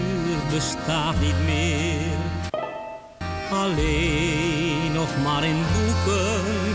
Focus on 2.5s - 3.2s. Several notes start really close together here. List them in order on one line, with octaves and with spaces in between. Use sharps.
D#5 E5 A5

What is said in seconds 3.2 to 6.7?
Alleen nog maar in boeken